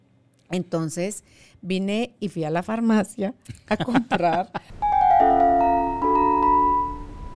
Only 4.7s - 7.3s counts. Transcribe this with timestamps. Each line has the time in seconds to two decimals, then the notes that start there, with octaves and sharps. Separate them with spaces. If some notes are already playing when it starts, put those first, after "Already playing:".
4.82 G#5
4.92 G5
5.01 F#5
5.11 F5
5.20 C#4 F4 A4 E5
5.30 E5
5.40 F5
5.61 A#5
6.02 D4 F#4 A4 B5
6.15 A#5
6.43 B5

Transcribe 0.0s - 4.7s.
Entonces vine y fui a la farmacia a comprar